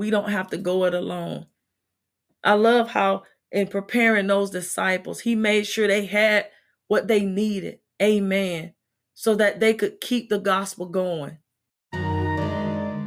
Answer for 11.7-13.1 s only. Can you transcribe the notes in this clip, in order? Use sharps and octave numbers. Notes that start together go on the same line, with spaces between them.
F#2 D#3 F#3 F#4 A#5
A#5
D3 G#3 D5